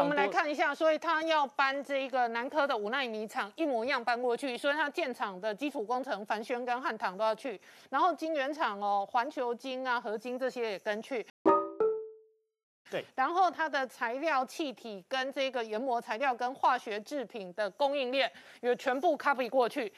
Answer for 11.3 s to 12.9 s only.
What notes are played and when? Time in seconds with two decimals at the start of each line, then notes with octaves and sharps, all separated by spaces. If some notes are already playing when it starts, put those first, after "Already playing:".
11.46 E4 G4 D5 A#5 D#6
11.80 A4